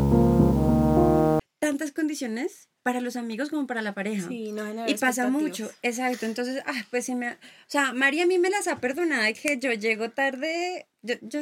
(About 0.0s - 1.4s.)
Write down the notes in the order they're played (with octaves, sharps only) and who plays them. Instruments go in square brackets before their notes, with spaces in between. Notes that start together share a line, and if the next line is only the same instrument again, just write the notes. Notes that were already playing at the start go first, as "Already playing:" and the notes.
Already playing: [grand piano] C#2
[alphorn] F3 [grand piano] A#3
[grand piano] C#2
[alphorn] D#3
[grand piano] A#3
F4